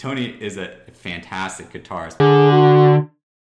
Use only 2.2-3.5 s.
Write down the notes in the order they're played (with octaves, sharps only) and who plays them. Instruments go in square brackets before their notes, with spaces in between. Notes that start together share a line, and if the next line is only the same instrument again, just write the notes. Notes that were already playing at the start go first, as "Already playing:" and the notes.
Already playing: [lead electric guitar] D3 [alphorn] G#4
[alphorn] F#4